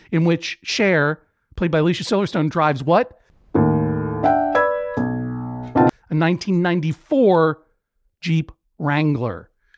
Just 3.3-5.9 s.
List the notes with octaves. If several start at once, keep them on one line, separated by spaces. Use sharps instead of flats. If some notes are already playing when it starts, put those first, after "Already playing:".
D#2 A2 D#3
D4 E5 F#5 G5
B4 D5 B5 E6 G#6
B1
C#2 B2 D#3 C4 F4 A5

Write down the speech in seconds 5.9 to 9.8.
A 1994 Jeep Wrangler.